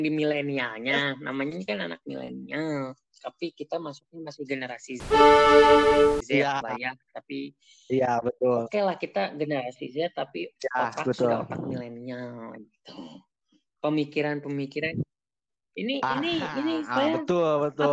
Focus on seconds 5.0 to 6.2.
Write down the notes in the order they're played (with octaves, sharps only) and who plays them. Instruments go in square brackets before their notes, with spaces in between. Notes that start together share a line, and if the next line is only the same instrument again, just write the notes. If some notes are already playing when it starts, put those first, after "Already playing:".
[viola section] D4 A4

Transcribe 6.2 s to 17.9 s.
Z Iya. Ya tapi Iya, betul. oke lah kita generasi Z tapi Ya, otak betul. sudah otak milenial gitu pemikiran-pemikiran ini Ah, ini ini ah, saya betul, betul.